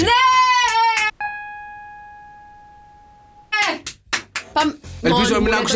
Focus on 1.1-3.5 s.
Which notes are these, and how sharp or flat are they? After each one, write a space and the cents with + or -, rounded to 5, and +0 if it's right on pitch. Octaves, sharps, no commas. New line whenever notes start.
G#5 +0